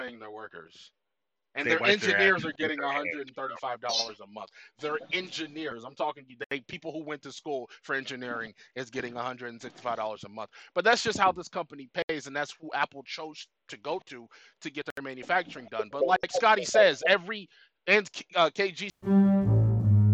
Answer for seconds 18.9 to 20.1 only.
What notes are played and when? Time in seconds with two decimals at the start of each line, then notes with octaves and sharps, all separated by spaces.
19.05 G3
19.44 A1
19.81 G#2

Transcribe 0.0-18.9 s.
they- paying their workers, and they their wipe their engineers are getting one hundred and thirty five dollars a month. Their engineers, I'm talking they people who went to school for engineering is getting one hundred and sixty five dollars a month. But that's just how this company pays, and that's who Apple chose to go to to get their manufacturing done. But like Scotty says, every and uh, KG